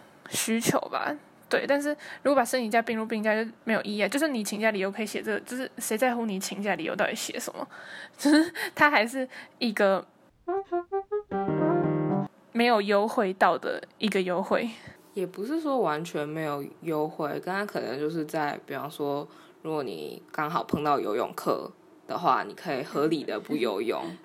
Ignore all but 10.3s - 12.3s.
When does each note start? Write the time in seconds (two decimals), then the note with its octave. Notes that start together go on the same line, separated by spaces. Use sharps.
10.48 F4
10.53 G4
10.72 F4
10.92 G4
11.12 G#4
11.32 G3 G4
11.48 D#3
11.58 F3
11.61 D#4
11.70 F4
11.83 D#3
12.09 D3 G3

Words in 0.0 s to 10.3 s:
需求吧？对。但是如果把生理假并入病假就没有意义啊，就是你请假理由可以写这个，就是谁在乎你请假理由到底写什么？就是它还是一个